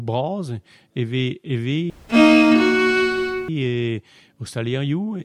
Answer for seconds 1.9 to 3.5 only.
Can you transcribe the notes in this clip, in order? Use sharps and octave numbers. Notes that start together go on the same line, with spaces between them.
A#3 D#4
F#4